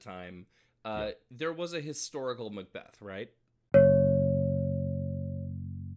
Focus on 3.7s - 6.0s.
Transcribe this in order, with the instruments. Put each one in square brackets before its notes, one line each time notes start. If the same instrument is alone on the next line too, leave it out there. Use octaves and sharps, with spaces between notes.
[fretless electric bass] F#1 [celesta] C#5